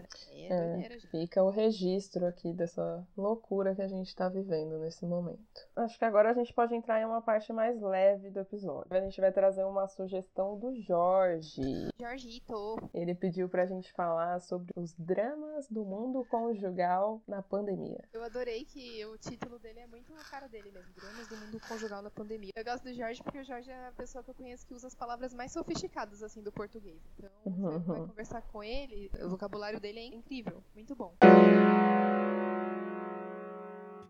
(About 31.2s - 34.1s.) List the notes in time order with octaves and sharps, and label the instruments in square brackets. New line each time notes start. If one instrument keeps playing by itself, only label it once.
[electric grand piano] F#3 G#3 F4 B4 D5 F#5